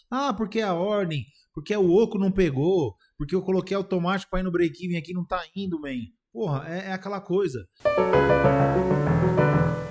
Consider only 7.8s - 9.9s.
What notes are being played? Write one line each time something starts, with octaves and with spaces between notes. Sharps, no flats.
D5
F#3 A4 C#5
C#2 G#4 B4
C#2 B4 D5
C#3 A4 C#5
C#2
F#3
D3
E1
F#3
D3 B4 D5
E1